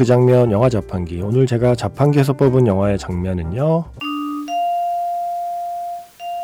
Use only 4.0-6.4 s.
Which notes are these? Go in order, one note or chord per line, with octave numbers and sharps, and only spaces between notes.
D4 D#6
F5
F5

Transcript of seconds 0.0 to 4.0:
그 장면, 영화 자판기. 오늘 제가 자판기에서 뽑은 영화의 장면은요,